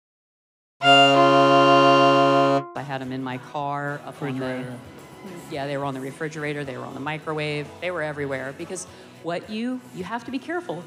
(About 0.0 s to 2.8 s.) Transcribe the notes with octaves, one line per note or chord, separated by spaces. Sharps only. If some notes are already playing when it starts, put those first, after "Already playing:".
C#3 F5
F4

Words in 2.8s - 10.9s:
I had them in my car up on the yeah, they were on the refrigerator, they were on the microwave, they were everywhere because what you you have to be careful.